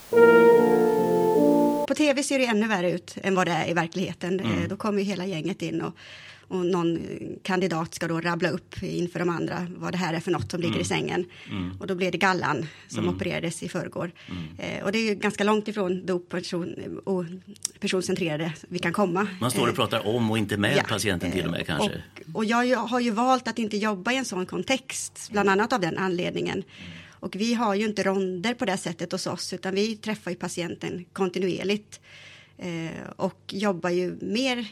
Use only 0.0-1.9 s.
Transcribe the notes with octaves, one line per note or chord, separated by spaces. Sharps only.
A2 F3 A#3 A#4
D3 F3 A#3 A4
C3 F3 A#3
A#2 F3 A#3 D4